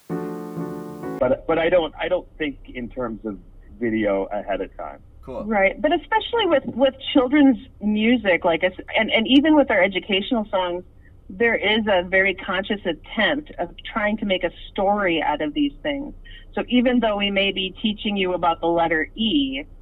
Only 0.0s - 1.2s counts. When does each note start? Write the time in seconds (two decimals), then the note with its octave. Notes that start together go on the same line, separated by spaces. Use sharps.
0.09 F3 A3 D4 F#4
0.56 F3 A3 D4 F#4
1.02 E3 A3 C#4 F#4 B4